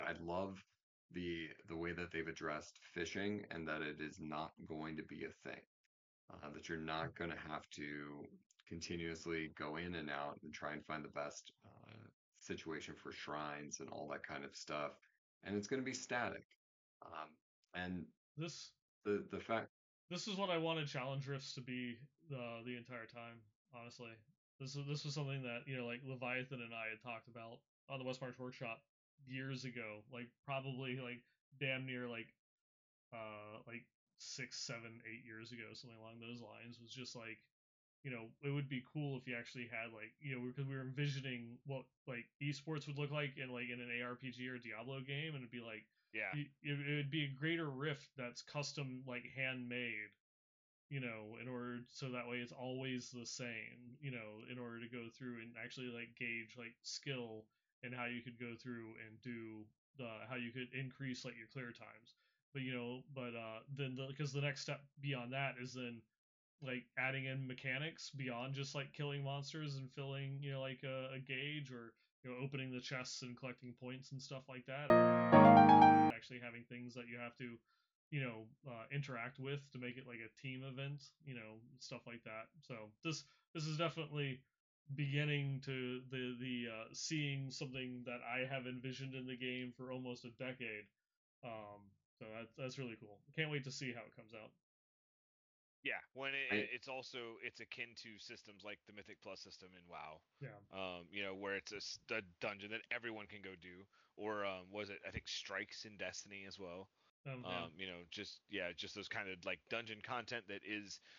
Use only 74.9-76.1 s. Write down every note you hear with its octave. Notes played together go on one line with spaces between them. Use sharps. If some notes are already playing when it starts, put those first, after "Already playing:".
Already playing: A#2 F3 A#3 D#5
G#2 D#3 A#3 C#5
F5
G5
G#5
G5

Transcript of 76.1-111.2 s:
actually having things that you have to you know uh, interact with to make it like a team event you know stuff like that. So this this is definitely beginning to the the uh, seeing something that i have envisioned in the game for almost a decade. Um so that's that's really cool. Can't wait to see how it comes out Yeah. When it, I- it's also it's akin to systems like the Mythic Plus system in WoW. yeah Um, you know, where it's a, s- a dungeon that everyone can go do, or um, was it I think strikes in Destiny as well. um, yeah. Um, you know, just yeah, just those kind of like dungeon content that is